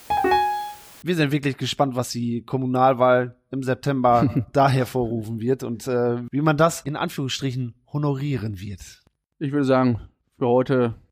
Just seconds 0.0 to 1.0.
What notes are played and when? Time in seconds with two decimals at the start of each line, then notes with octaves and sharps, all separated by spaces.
0.10 G#5
0.17 G5
0.24 F#4
0.31 G#5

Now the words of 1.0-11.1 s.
Wir sind wirklich gespannt, was die Kommunalwahl im September da hervorrufen wird und äh, wie man das in Anführungsstrichen honorieren wird. Ich würde sagen, für heute